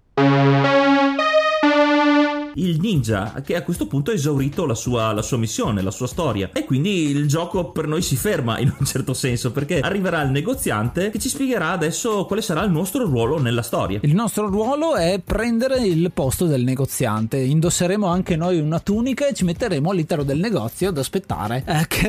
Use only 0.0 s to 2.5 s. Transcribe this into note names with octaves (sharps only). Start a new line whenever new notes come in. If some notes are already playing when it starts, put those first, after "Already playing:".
C#3
C#4
D#5
D4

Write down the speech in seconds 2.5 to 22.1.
il ninja che a questo punto ha esaurito la sua, la sua missione, la sua storia. E quindi il gioco per noi si ferma in un certo senso perché arriverà il negoziante che ci spiegherà adesso quale sarà il nostro ruolo nella storia. Il nostro ruolo è prendere il posto del negoziante. Indosseremo anche noi una tunica e ci metteremo all'interno del negozio ad aspettare eh, che